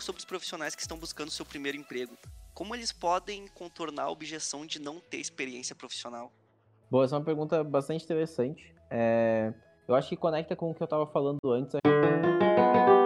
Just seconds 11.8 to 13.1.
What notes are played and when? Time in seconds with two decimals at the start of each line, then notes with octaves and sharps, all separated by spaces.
11.85 D3
12.03 E3
12.23 F4
12.40 G#3
12.57 B3
12.74 B3
12.87 G4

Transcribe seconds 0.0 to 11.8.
sobre os profissionais que estão buscando seu primeiro emprego. Como eles podem contornar a objeção de não ter experiência profissional? Bom, essa é uma pergunta bastante interessante. É... Eu acho que conecta com o que eu estava falando antes a